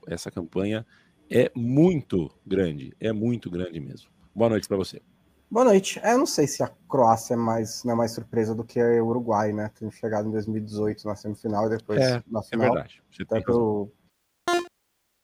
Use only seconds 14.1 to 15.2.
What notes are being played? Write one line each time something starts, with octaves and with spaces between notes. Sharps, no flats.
F4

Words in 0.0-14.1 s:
Essa campanha é muito grande, é muito grande mesmo. Boa noite para você. Boa noite. É, eu não sei se a Croácia é mais, não é mais surpresa do que o Uruguai, né? Tendo chegado em 2018 na semifinal e depois é, na é final. É verdade. Você até pelo